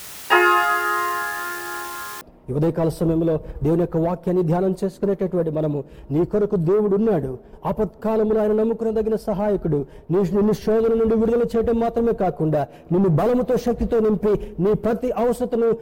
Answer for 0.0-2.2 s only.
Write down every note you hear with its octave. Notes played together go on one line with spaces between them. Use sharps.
F4 G#4 A#5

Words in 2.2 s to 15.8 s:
ఈ ఉదయకాల సమయంలో దేవుని యొక్క వాక్యాన్ని ధ్యానం చేసుకునేటటువంటి మనము నీ కొరకు దేవుడు ఉన్నాడు. ఆపత్కాలములో ఆయన నమ్ముకునదగిన సహాయకుడు. నీ నిన్ను శోధన నుండి విడుదల చేయడం మాత్రమే కాకుండా నిన్ను బలముతో శక్తితో నింపి నీ ప్రతి అవసరతను